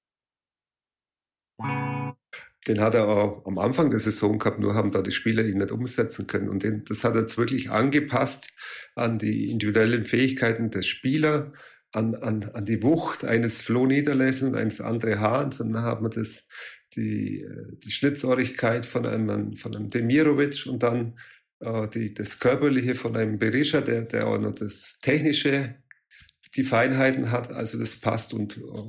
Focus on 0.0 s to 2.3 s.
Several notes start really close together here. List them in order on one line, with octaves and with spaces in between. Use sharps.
A2 C#3 B3